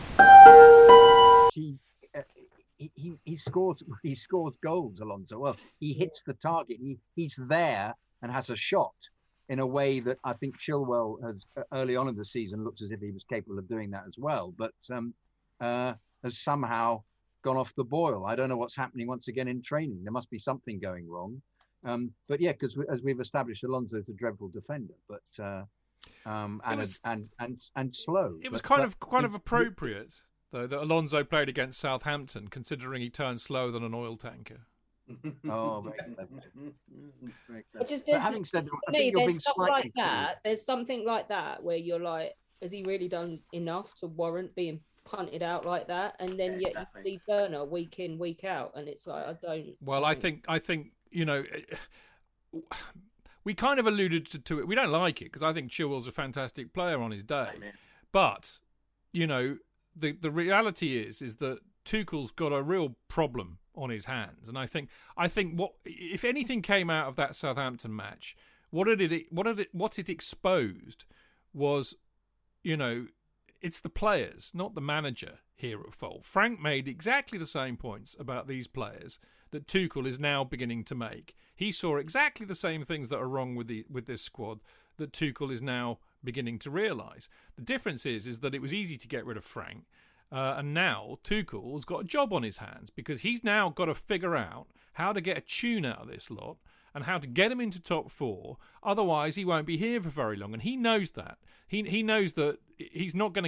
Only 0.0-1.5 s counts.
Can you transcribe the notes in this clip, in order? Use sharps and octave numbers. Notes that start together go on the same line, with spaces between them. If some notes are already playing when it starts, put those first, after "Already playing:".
G5
A#4
B5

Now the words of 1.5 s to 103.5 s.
he's uh, he, he he scores he scores goals, Alonso. Well, he hits the target. He he's there and has a shot in a way that I think Chilwell has uh, early on in the season looked as if he was capable of doing that as well, but um, uh, has somehow gone off the boil. I don't know what's happening once again in training. There must be something going wrong. Um, but yeah, because as we've established, Alonso is a dreadful defender, but uh, um, and, was- and and and slow. It was But- kind but of kind of appropriate though that Alonso played against Southampton, considering he turned slower than an oil tanker. Oh, very clever. Very clever. But just there's, having said that, me, there's being stuff like that. There's something like that where you're like, has he really done enough to warrant being punted out like that? And then Yeah, yet exactly. you see Werner week in, week out, and it's like I don't. Well, I think I think you know we kind of alluded to, to it. We don't like it because I think Chilwell's a fantastic player on his day. Amen. But you know, the the reality is is that Tuchel's got a real problem on his hands, and I think I think what if anything came out of that Southampton match, what did it what did it what it exposed was, you know, it's the players, not the manager here at fault. Frank made exactly the same points about these players that Tuchel is now beginning to make. He saw exactly the same things that are wrong with the with this squad that Tuchel is now beginning to realise. The difference is is that it was easy to get rid of Frank. Uh, and now Tuchel's got a job on his hands because he's now got to figure out how to get a tune out of this lot and how to get him into top four. Otherwise, he won't be here for very long, and he knows that. He he knows that he's not going to